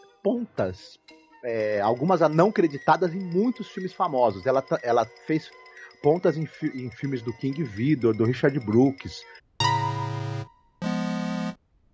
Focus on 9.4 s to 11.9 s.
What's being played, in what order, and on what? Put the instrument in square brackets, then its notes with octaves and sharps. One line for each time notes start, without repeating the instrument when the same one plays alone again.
[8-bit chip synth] A2 C#3 [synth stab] A#5 B5
[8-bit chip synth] F3 G#3 B3